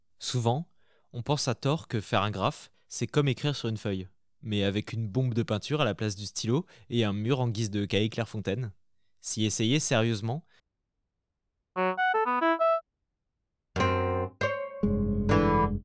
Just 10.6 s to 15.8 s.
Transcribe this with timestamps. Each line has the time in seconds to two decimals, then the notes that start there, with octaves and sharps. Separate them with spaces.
11.76 F#3
11.98 F#5
12.14 A4
12.26 B3
12.41 E4
12.60 E5
13.76 F#2 C4
14.41 C5 C#5
14.83 F1 G2 G#3
15.29 D3 E3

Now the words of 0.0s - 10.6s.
Souvent, on pense à tort que faire un graphe, c'est comme écrire sur une feuille, mais avec une bombe de peinture à la place du stylo et un mur en guise de cahier Clairefontaine. S'y essayer sérieusement,